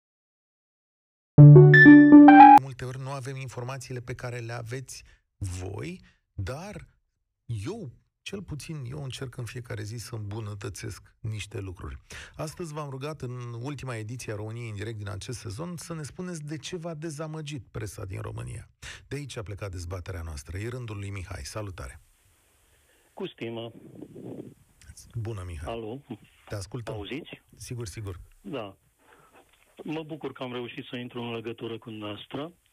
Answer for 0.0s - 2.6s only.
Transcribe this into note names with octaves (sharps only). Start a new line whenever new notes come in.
D3
F#4
A6
D4
D4
G5
G#5